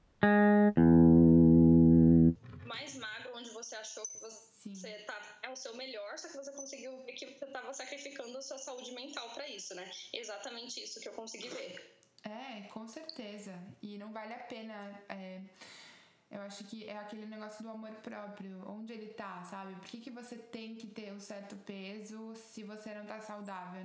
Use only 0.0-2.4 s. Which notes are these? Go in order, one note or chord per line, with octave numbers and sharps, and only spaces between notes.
G#3
E2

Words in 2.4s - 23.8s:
mais magro, onde você achou que você tá, é o seu melhor, só que você conseguiu ver que você estava sacrificando a sua saúde mental para isso, né? Exatamente isso que eu consegui ver. É, com certeza. E não vale a pena. É Eu acho que é aquele negócio do amor próprio, onde ele tá, sabe? Por que, que você tem que ter um certo peso se você não tá saudável?